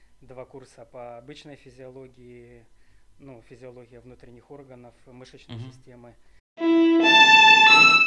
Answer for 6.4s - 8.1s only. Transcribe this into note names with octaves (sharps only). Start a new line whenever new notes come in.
E4
A5
E6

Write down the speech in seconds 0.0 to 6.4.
два курса по обычной физиологии, ну, физиология внутренних органов, мышечной uh-huh. системы.